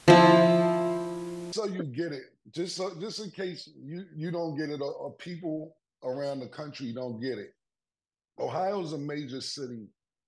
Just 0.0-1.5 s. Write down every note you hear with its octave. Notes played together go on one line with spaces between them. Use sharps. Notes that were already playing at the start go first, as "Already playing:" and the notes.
F3 E4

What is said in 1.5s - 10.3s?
so you get it, just so just in case you you don't get it, or, or people around the country don't get it. Ohio's a major city,